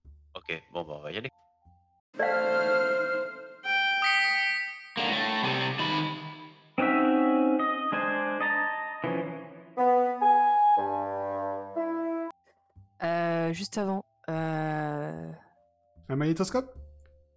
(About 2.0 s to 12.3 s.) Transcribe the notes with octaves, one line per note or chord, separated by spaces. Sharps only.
A3 C5 D5 F5 F6
G5
D#6 B6 C#7
D3 A#3
A2 A3
C3 G3
D#3 B5
C4 C#4 D#4 F#4 E5
D#5
G#3 D4 C5 G#5
D#5 A5 A#5
E3 F3 C#4
B3
G#5
G2
E4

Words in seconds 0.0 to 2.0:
Ok, bon, bah, on va y aller.